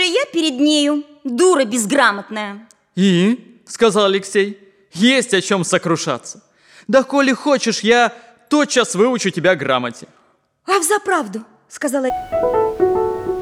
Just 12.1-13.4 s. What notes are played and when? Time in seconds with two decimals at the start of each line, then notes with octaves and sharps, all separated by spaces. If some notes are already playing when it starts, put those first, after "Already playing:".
Already playing: F#5
12.32 E5
12.43 B4
12.54 A4
12.80 F#4
12.95 A4
13.26 F#4